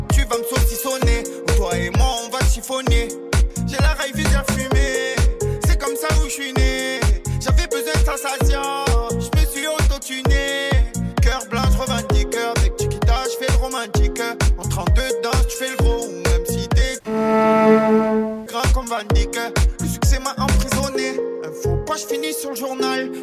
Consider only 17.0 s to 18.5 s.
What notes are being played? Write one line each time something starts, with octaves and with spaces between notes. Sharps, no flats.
A3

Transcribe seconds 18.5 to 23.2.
grand comme Van. Je finis sur le journal.